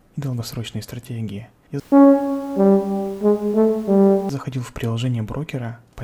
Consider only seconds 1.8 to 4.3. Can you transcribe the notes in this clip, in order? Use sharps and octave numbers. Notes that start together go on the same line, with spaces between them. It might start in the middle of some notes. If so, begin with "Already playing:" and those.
C#4
G3
G#3
A3
G3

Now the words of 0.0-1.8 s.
и долгосрочной стратегии. Я